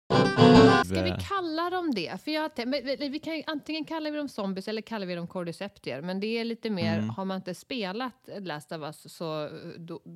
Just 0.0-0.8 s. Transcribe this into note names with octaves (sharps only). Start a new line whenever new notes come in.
B1 D3 G3 C4
G4
B2 D3 D#3 F3 F#3 B3
A#2 C#3 F#3 A3 C4 A4
G#3 B3 F4 G4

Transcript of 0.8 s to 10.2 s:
Ska vi eh, kalla dem det? För jag, vi kan, antingen kallar vi dem zombies eller kallar vi dem cordyceptier, men det är lite mer, mm. har man inte spelat Last of Us så då,